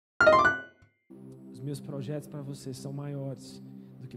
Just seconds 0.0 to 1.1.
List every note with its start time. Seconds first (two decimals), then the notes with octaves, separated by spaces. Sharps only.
0.21 F6
0.27 D#5
0.33 C6
0.39 D6
0.45 F#6